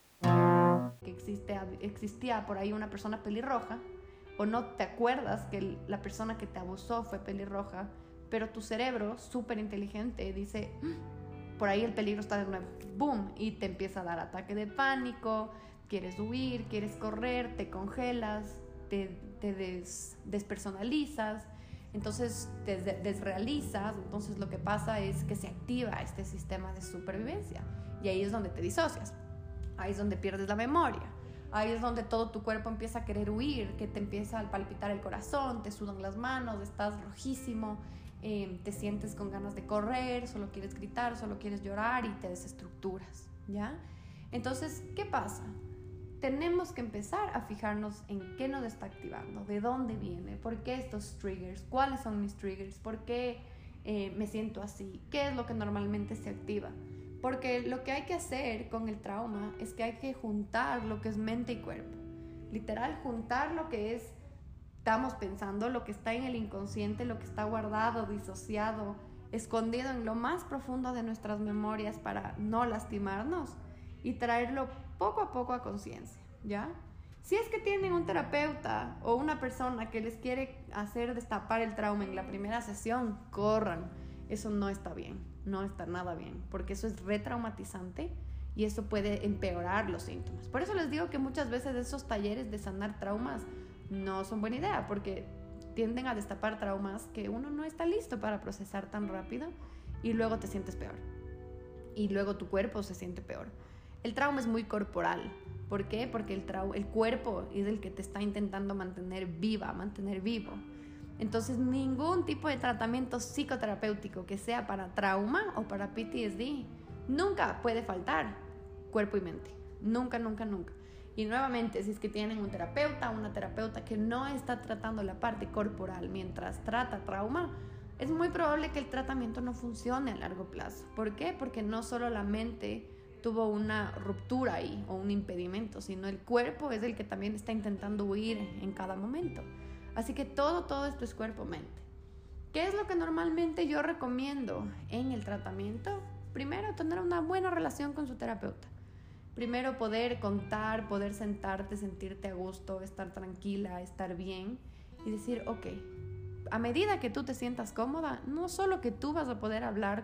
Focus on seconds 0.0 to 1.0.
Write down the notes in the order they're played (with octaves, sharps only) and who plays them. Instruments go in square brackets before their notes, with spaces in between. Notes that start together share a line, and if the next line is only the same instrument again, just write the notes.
[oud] B2 F#3 [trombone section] F3